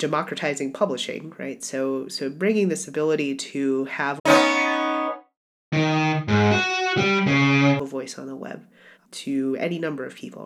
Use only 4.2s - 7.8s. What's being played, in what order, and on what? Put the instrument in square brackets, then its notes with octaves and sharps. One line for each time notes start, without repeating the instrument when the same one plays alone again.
[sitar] B3 C#4 D#4
[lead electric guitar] D#3
G#2
F#4
G3
C#3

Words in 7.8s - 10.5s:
a voice on the web to any number of people,